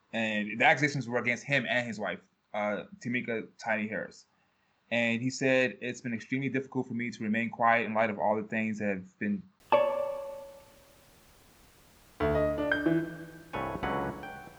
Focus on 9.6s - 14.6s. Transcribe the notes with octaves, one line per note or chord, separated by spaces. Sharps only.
C#5 D5 A5
D2
D#5
D4
G6
E3
C2 G2 A3 B4 C#5 G#5
C#2 D3 F#3 C#4 B4 F#5
G5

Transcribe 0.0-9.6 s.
And the accusations were against him and his wife, uh, Tameka Tiny Harris. And he said it's been extremely difficult for me to remain quiet in light of all the things that have been